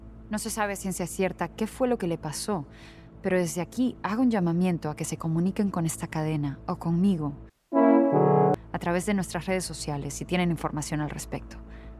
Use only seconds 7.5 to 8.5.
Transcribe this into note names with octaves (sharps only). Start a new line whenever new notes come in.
A#3 C#4 E4
B2 D3 F#3 G#4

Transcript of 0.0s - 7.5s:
No se sabe a ciencia cierta qué fue lo que le pasó, pero desde aquí hago un llamamiento a que se comuniquen con esta cadena o conmigo